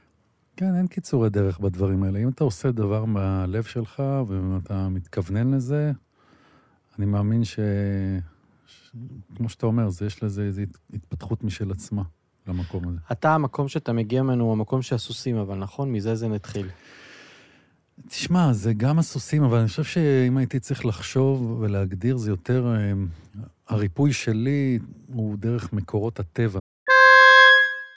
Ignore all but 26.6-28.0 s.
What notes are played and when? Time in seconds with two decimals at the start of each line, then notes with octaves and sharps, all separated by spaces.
26.89 C5 G#6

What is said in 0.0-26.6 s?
כן, אין קיצורי דרך בדברים האלה. אם אתה עושה דבר מהלב שלך ואתה מתכוונן לזה, אני מאמין ש... ש... כמו שאתה אומר, זה, יש לזה איזו הת- התפתחות משל עצמה למקום הזה. אתה, המקום שאתה מגיע ממנו הוא המקום של הסוסים, אבל נכון? מזה זה נתחיל. תשמע, זה גם הסוסים, אבל אני חושב שאם הייתי צריך לחשוב ולהגדיר, זה יותר... אה, הריפוי שלי הוא דרך מקורות הטבע.